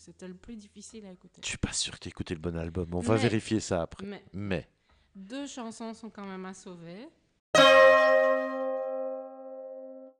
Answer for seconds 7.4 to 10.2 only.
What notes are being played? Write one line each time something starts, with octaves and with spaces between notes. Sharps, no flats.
C4 D#5